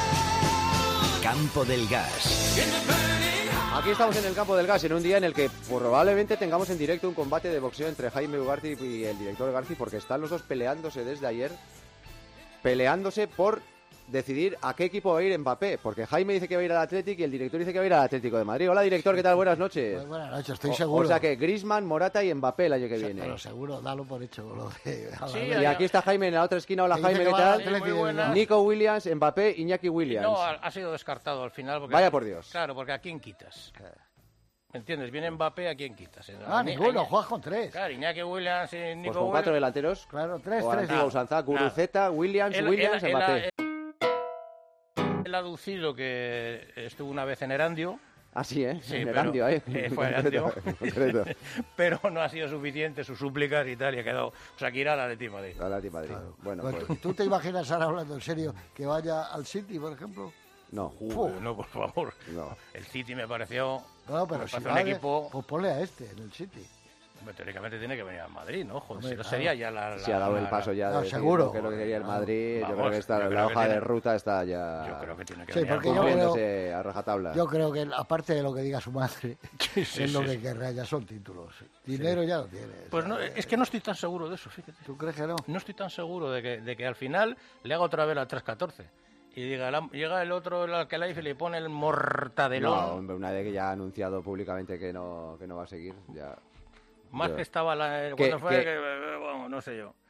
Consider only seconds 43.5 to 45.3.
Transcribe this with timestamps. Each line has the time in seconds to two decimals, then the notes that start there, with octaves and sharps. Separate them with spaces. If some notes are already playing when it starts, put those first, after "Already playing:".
43.59 D#4
44.01 B4 E5 F5
44.97 G2 D#3 F#3 B3 G#4 D5